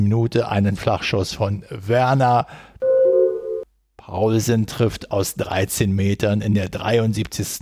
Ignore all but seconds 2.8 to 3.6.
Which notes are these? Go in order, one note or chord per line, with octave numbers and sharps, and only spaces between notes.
C5
A#4
C5
F#4
A4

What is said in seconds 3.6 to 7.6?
Paulsen trifft aus 13 Metern in der 73.